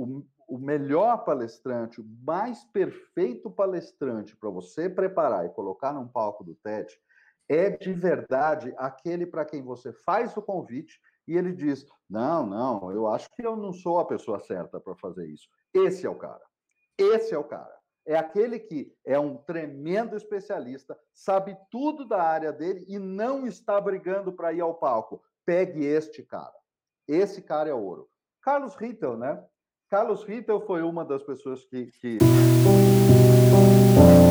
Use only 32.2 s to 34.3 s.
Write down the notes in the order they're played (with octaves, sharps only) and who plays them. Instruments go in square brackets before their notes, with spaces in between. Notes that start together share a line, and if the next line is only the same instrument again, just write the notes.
[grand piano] B2 E4
G3
B2
G3
F2 D4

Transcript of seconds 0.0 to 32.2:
o, o melhor palestrante, o mais perfeito palestrante para você preparar e colocar num palco do TED é de verdade aquele para quem você faz o convite e ele diz: Não, não, eu acho que eu não sou a pessoa certa para fazer isso. Esse é o cara. Esse é o cara. É aquele que é um tremendo especialista, sabe tudo da área dele e não está brigando para ir ao palco. Pegue este cara. Esse cara é ouro. Carlos Rittel, né? Carlos Rittel foi uma das pessoas que, que